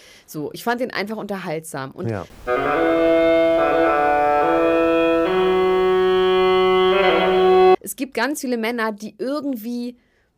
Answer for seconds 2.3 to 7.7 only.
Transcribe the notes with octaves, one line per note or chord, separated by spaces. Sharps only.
B2
C#3
D3
E3
D3
E3
D3
E3
F#3
G3
F#3
E3
F#3